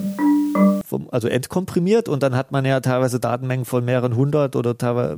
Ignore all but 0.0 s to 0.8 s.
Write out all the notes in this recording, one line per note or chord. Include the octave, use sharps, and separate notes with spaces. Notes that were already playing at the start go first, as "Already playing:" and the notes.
Already playing: G3
D4
G3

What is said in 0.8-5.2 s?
Vom, also entkomprimiert und dann hat man ja teilweise Datenmengen von mehreren hundert oder teilweise